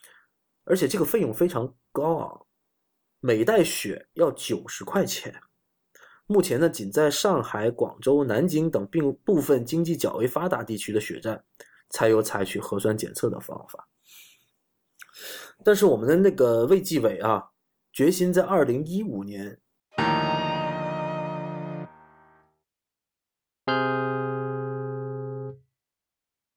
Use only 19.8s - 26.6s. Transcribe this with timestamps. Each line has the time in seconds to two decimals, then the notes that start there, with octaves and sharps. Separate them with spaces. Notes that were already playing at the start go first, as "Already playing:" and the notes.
19.98 D#2 A2 D3 D#3 F3 D#5 A#5
23.67 C3 G#4 C5 F6 G6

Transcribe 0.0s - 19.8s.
而且这个费用非常高昂，每袋血要九十块钱。目前呢，仅在上海、广州、南京等并部分经济较为发达地区的血站，才有采取核酸检测的方法。但是我们的那个卫计委啊，决心在二零一五年